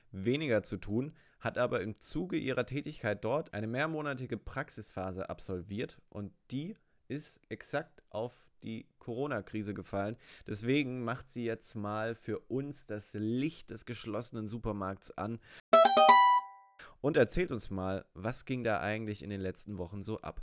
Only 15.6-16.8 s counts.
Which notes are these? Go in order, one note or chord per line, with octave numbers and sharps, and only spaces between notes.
E5
G5
D#5
B5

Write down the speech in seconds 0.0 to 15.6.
weniger zu tun, hat aber im Zuge ihrer Tätigkeit dort eine mehrmonatige Praxisphase absolviert und die ist exakt auf die Corona-Krise gefallen. Deswegen macht sie jetzt mal für uns das Licht des geschlossenen Supermarkts an